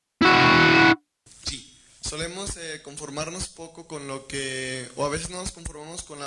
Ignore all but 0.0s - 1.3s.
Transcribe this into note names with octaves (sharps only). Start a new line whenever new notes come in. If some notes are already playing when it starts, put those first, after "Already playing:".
E4 F#4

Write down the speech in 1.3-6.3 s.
Sí. Solemos eh, conformarnos poco con lo que, o a veces no nos conformamos con la